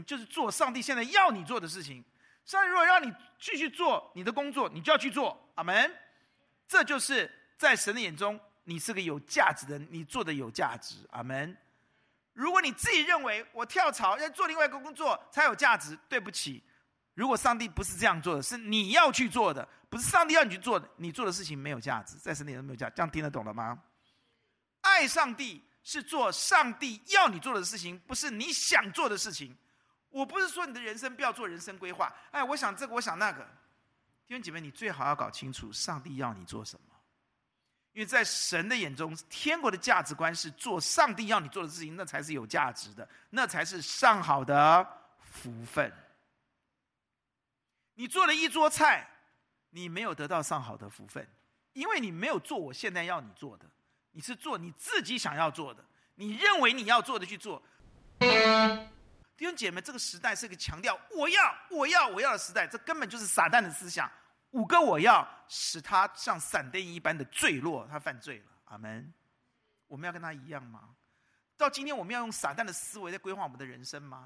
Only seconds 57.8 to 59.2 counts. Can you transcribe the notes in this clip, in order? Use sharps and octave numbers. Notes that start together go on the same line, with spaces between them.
B3
A3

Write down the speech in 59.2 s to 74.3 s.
弟兄姐妹，这个时代是一个强调我要、我要、我要的时代，这根本就是撒旦的思想。五个我要，使他像闪电一般的坠落，他犯罪了。阿门。我们要跟他一样吗？到今天，我们要用撒旦的思维在规划我们的人生吗？